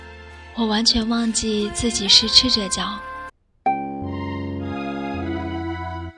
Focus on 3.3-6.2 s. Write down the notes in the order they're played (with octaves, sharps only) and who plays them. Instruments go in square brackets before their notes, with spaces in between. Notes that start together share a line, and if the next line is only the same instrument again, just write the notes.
[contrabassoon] C#2 [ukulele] G5
[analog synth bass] F#2 [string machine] A#5 C6
[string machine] F5 G#5 D#6
[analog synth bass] F2 [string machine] E4 F#5 B5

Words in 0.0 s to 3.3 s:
我完全忘记自己是赤着脚，